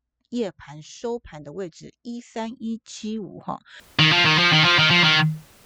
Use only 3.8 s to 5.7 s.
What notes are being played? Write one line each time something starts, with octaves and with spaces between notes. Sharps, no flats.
D#3
F3
D#3
F3
D#3
F3
D#3
F3
D#3